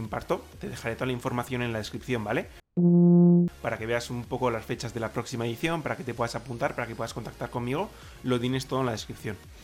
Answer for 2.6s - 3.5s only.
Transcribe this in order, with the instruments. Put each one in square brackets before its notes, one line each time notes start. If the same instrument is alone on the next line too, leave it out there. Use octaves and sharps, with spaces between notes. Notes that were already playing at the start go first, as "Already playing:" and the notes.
[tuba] F3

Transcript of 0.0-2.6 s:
imparto. Te dejaré toda la información en la descripción, ¿vale?